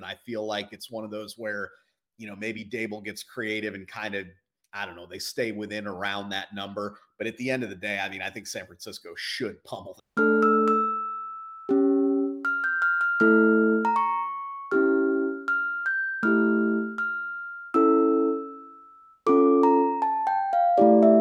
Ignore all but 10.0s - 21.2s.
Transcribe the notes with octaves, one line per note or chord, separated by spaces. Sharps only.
A3 D4 A4 F6
E6
E6
C#4 G4
F6
G6
F6
F6
A3 E4 A4 F6
A#5
C#6
C#4 E4 G4 F6
F6
G6
A3 E4 G4 F6
F6
C#4 E4 A4 E6
C#4 F4 A4 D6
A#5
A5
G5
F5
A3 E4 G4 D5
E5